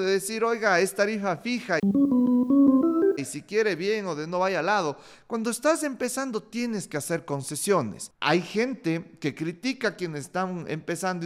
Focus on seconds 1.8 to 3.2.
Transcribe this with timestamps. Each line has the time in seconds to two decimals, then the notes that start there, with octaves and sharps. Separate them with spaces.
1.83 G3
1.94 C#4
2.11 B3
2.27 B3
2.50 C#4
2.68 C4
2.83 E4
3.02 G4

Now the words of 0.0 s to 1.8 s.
de decir, oiga, es tarifa fija